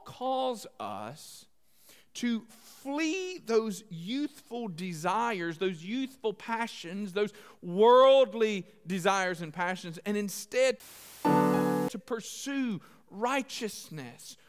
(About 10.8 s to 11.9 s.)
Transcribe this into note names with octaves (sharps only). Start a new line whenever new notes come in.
D3 F#3 B3 D4 A5
G#5